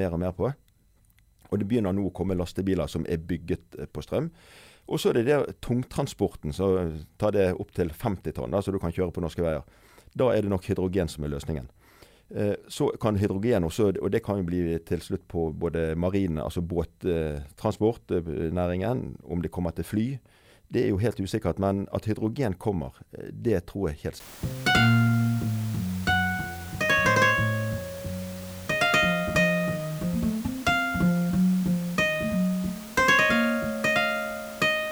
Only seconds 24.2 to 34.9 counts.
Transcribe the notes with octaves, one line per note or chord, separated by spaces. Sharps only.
C3
F#5
A#2 F5
A2
F#2
F#2 F#5
F2
F#2
D#5
C#5
F#2
A2 C5
C5
C#5
A2
F2
F#2
C#3 D#5
F5
D#5
F3
F#3
F3 D#5
D#3
F3
A#3
A3
C4
C4 F5
F#3
F3
F#3
F3
D#3 D#5
A3
F#3
A3
C4 C5
C#5
D#5
A#3 F5
A3
D#5
F5
D#5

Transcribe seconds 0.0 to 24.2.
mer og mer på. Og det begynner nå å komme lastebiler som er bygget eh, på strøm. Og så er det der tungtransporten, så tar det opp til 50 tonn, så du kan kjøre på norske veier. Da er det nok hydrogen som er løsningen. Eh, så kan hydrogen også, og det kan jo bli til slutt på både marine, altså båttransportnæringen, eh, om det kommer til fly. Det er jo helt usikkert, men at hydrogen kommer, det tror jeg helt